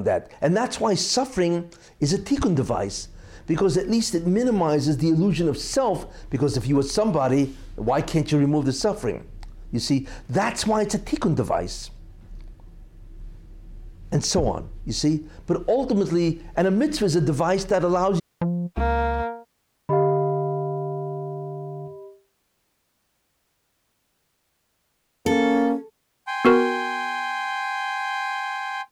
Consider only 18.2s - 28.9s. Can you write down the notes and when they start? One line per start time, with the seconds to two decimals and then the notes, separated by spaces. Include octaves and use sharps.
18.41 F3
18.77 C#2 A#3
19.89 D3 G4 D#5 F5 B5
25.26 A#3 C#4 A4
26.27 G5 G#5 C6
26.45 B3 F#4 A#4